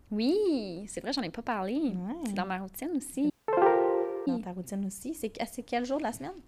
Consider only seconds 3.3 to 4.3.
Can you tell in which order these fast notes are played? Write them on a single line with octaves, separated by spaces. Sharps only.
A4 C5 F4 G4 A#4